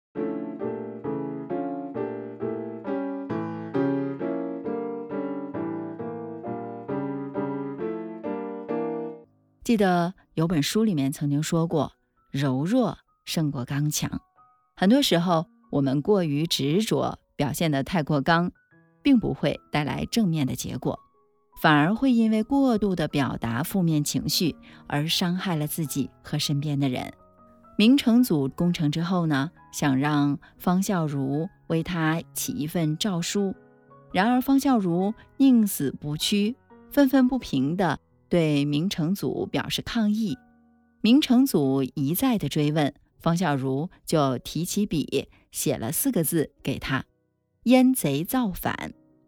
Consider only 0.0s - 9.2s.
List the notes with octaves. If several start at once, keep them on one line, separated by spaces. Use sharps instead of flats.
D3 F3 A3 C#4 E4
A#2 A3 D4 G4
C#3 E3 A3
D3 F3 C#4 F4
A#2 A3 D4 G4
A#2 A3 E4 G4
G3 C#4 G4
A2 E3 A3
C#3 F3 C#4 G4
F3 A#3 C#4 E4
D3 G3 A#3
D3 G3 C#4
A2 E3 G3 D4
A2 E3 A#3
A#2 G3 D4 F4
C#3 G3 D4 G4
C#3 G3 D4 G4
F3 A3 E4
G3 A#3 D4
E3 A#3 D4